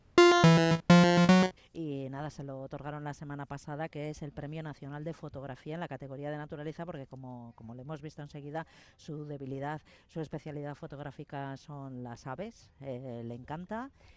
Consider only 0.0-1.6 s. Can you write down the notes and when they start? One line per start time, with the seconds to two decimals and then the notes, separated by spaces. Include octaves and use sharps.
0.18 F4
0.44 E3
0.90 F3
1.29 F#3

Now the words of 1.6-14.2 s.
y nada, se lo otorgaron la semana pasada, que es el Premio Nacional de Fotografía en la categoría de naturaleza, porque como, como lo hemos visto enseguida, su debilidad, su especialidad fotográfica son las aves, eh, le encanta